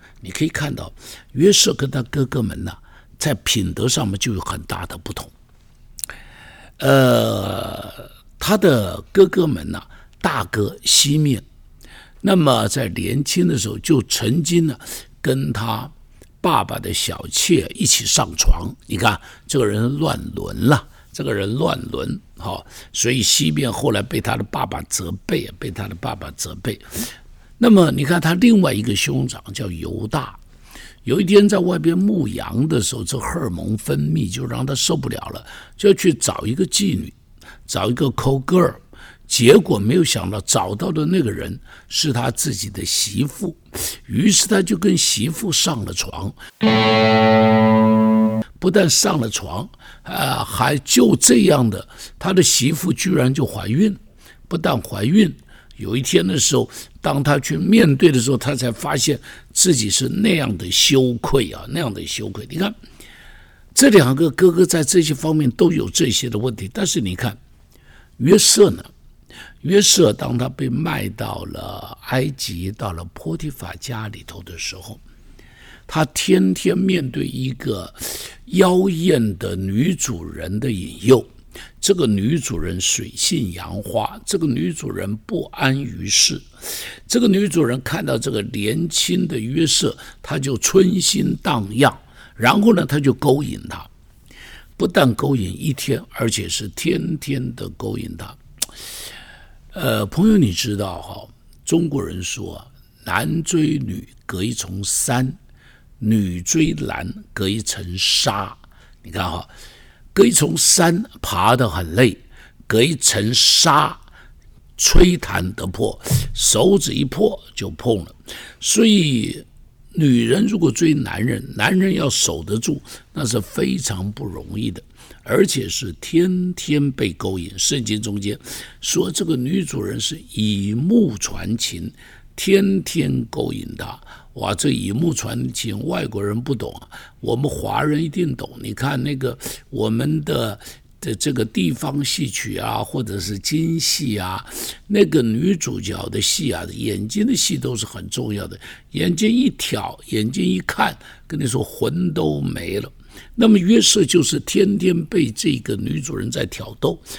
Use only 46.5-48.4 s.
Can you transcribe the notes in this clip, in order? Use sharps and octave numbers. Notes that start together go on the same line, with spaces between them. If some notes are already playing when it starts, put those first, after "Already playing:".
A3 C#5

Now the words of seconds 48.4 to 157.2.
不但上了床，啊，还就这样的，他的媳妇居然就怀孕，不但怀孕，有一天的时候，当他去面对的时候，他才发现自己是那样的羞愧啊，那样的羞愧。你看，这两个哥哥在这些方面都有这些的问题，但是你看约瑟呢？约瑟当他被卖到了埃及，到了波提法家里头的时候，他天天面对一个妖艳的女主人的引诱。这个女主人水性杨花，这个女主人不安于世。这个女主人看到这个年轻的约瑟，她就春心荡漾，然后呢，她就勾引他，不但勾引一天，而且是天天的勾引他。呃，朋友，你知道哈？中国人说“男追女隔一重山”，女追男隔一层纱。你看哈，隔一重山爬得很累，隔一层纱，吹弹得破，手指一破就碰了。所以。女人如果追男人，男人要守得住，那是非常不容易的，而且是天天被勾引。圣经中间说，这个女主人是以目传情，天天勾引他。哇，这以目传情，外国人不懂，我们华人一定懂。你看那个我们的。的这个地方戏曲啊，或者是京戏啊，那个女主角的戏啊，眼睛的戏都是很重要的。眼睛一挑，眼睛一看，跟你说魂都没了。那么约瑟就是天天被这个女主人在挑逗，